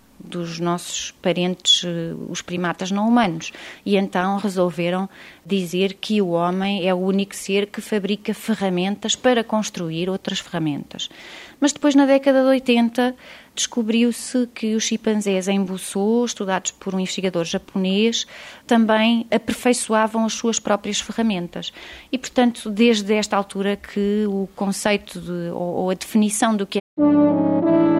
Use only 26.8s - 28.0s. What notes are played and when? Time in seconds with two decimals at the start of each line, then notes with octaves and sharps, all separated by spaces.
26.97 G#2 F3 A3 C#4 D4
27.29 C#4 D#4
27.61 A2 E3 G#3 C#4 D4 E4